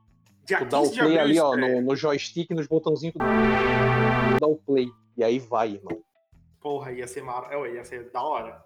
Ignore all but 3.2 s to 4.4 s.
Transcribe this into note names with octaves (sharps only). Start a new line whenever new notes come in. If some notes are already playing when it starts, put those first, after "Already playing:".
Already playing: B2 A3 G4
G4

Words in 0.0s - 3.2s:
Dia tu dá o 15 de play ali, ó, no, no joystick, nos botãozinhos, tu